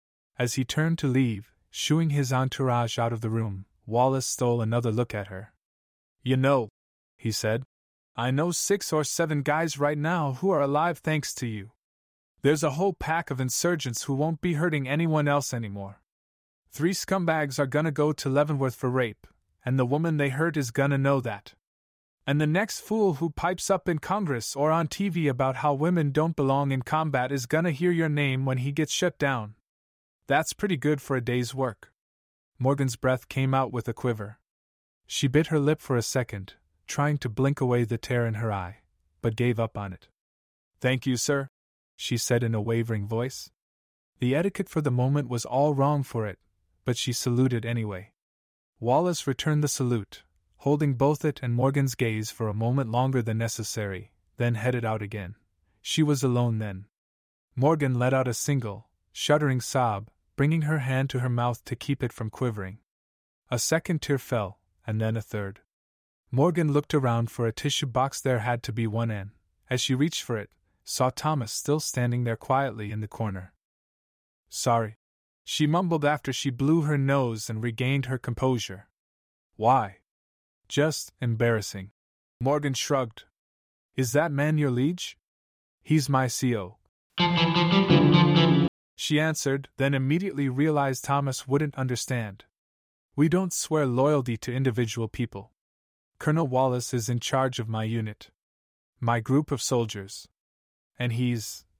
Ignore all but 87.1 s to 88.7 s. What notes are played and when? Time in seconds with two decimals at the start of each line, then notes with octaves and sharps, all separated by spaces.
87.20 F3
87.37 E3
87.56 F3
87.72 G3
87.89 D3 E3 F3
88.14 F3
88.36 E3
88.49 C#3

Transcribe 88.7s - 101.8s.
she answered, then immediately realized Thomas wouldn't understand. We don't swear loyalty to individual people. Colonel Wallace is in charge of my unit. My group of soldiers. And he's.